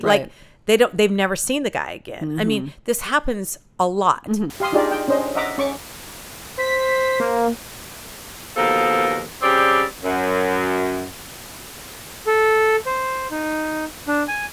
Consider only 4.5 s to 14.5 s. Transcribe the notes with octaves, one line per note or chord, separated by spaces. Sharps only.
G4 F5 C6 D#6
D4 D#4 F4 G4 G#4 D5
G5
C#4 D4 C5 D#5
D#5 E5 F#5 A#5 D6
C#4 C#6 D6
C5 B6
A#3
D#2 B2 F3 A4 A#4
C#3 G3 C4 D5
F#2
A4
C5
D#4
D4
G#5